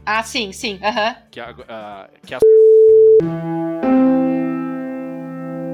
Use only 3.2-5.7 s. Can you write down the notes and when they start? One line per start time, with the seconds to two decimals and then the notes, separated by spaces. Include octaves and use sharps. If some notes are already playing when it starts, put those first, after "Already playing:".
Already playing: E3
3.83 C4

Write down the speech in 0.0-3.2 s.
Ah, sim, sim, aham. Que a, a- que a